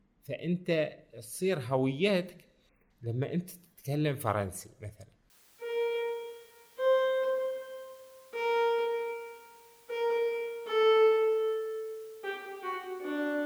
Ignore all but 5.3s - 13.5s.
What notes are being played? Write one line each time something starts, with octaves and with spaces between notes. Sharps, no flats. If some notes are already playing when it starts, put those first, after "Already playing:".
A#4
C5
A#4
A#4
A4
G4
F#4
D4